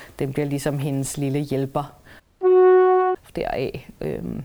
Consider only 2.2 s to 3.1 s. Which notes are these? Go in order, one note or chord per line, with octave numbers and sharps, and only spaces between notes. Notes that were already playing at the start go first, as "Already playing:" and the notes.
F#4